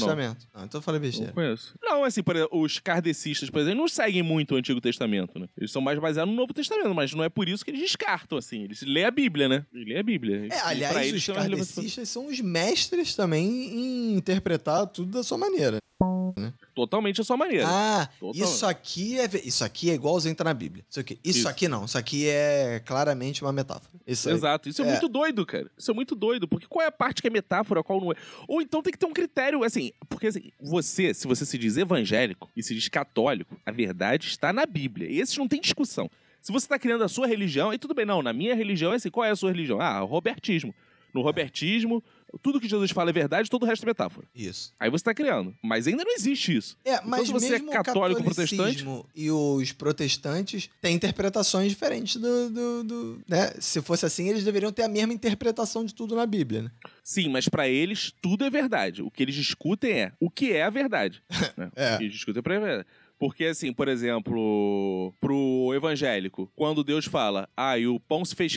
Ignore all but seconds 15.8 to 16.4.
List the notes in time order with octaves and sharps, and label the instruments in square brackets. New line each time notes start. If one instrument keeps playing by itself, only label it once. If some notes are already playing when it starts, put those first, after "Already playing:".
[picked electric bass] F#3